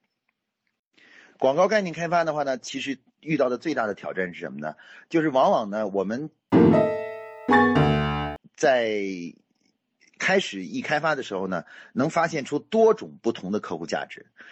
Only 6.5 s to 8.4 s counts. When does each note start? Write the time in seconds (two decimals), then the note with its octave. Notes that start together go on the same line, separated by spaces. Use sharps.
6.52 F#2 A2 C3 D#3 F3 A#3
6.71 A4 D#5 E5
7.48 B3 G#4 G#5 C#6 A6
7.75 D2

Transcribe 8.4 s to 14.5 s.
在开始一开发的时候呢，能发现出多种不同的客户价值，